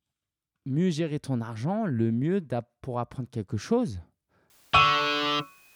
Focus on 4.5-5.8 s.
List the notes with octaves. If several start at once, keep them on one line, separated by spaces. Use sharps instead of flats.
D3 C#6 E6 D#7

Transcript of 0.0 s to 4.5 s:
mieux gérer ton argent, le mieux pour apprendre quelque chose,